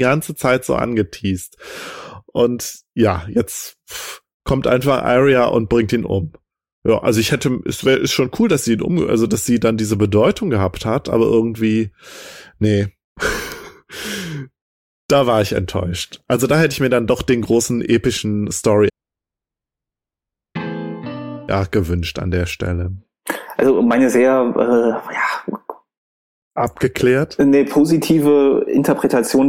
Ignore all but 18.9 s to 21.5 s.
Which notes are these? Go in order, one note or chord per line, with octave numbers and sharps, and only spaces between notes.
E3 A3 B3 G#4 A4 C5
B2 D4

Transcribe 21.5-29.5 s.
Arc gewünscht an der Stelle. Also meine sehr, äh, ja, abgeklärt? Eine positive Interpretation